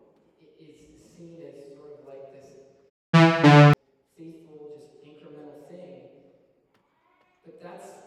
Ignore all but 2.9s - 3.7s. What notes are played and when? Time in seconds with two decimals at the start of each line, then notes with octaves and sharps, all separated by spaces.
3.13 E3
3.43 D3